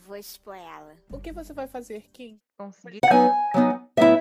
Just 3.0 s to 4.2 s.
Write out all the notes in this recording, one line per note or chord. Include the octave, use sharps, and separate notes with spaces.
F#5
F#3 B3 D#4 G#5
F#3 B3 D#4
A2 F#3 B3 E4 E5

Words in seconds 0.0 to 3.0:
vou expor ela. O que você vai fazer, Kim? Consegui